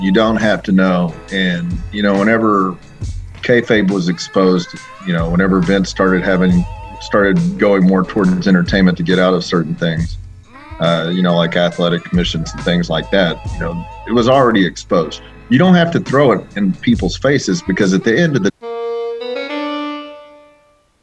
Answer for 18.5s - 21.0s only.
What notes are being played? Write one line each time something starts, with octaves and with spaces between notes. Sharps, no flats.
A#3
B3
C#4
D4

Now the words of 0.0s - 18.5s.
You don't have to know. And you know, whenever kayfabe was exposed, you know, whenever Vince started having started going more towards entertainment to get out of certain things, uh, you know, like athletic commissions and things like that, you know, it was already exposed. You don't have to throw it in people's faces because at the end of the